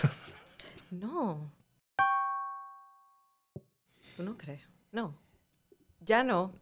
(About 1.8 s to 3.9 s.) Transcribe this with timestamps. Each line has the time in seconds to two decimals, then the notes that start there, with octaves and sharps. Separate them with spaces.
1.99 G5 C#6